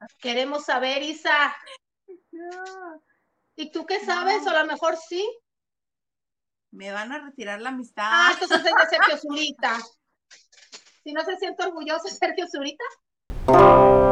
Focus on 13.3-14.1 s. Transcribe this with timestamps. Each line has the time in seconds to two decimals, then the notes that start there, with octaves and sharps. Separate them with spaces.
13.48 C3
13.53 F3
13.58 G3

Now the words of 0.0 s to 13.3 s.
Queremos saber, Isa. ¿Y tú qué sabes? O a lo mejor sí. Me van a retirar la amistad. Ah, entonces es de Sergio Zurita. Si no se siente orgulloso Sergio Zurita.